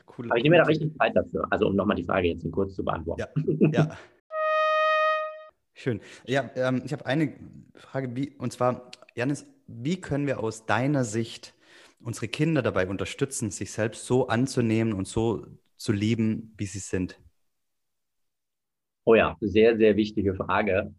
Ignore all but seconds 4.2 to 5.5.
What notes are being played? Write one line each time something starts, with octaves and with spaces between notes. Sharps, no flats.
D#5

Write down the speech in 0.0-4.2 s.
cool. Aber ich nehme mir da richtig Zeit dafür. Also, um nochmal die Frage jetzt kurz zu beantworten. Ja, ja.